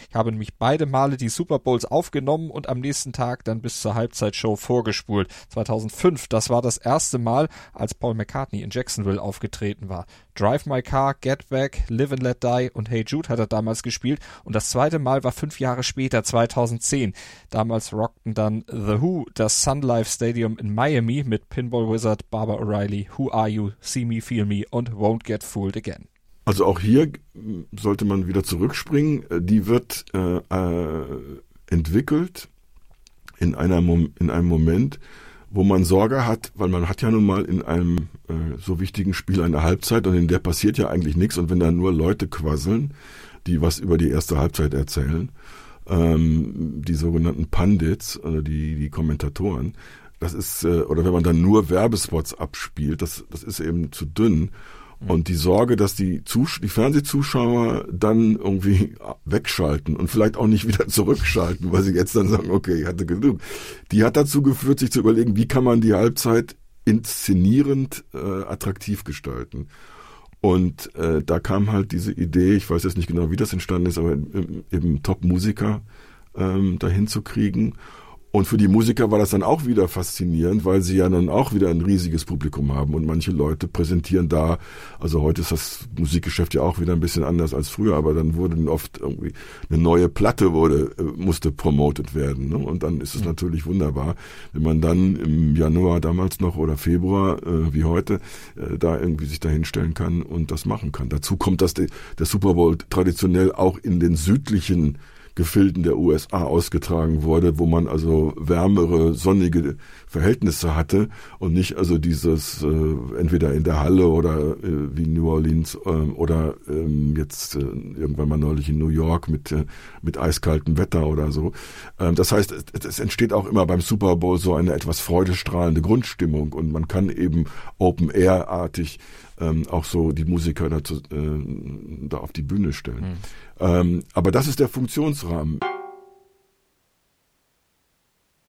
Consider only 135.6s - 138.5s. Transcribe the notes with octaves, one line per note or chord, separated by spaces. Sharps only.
F#4 G4 F5 C6